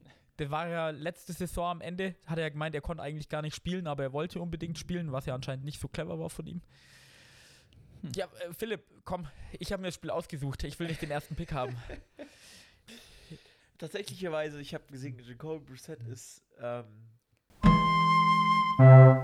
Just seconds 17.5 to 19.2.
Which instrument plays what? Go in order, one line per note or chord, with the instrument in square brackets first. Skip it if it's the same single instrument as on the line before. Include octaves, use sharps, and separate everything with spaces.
[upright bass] E3 G#3 [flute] C6
[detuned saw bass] C3 [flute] E5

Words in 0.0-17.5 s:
Der war ja letzte Saison am Ende, hat er ja gemeint, er konnte eigentlich gar nicht spielen, aber er wollte unbedingt spielen, was ja anscheinend nicht so clever war von ihm. Ja, äh, Philipp, komm, ich habe mir das Spiel ausgesucht. Ich will nicht den ersten Pick haben. Tatsächlicherweise, ich habe gesehen, Jacoby Brissett ist ähm,